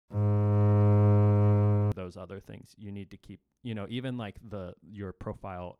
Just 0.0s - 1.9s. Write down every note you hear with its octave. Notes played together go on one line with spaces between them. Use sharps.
G#2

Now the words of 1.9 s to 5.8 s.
those other things. You need to keep, you know, even like the your profile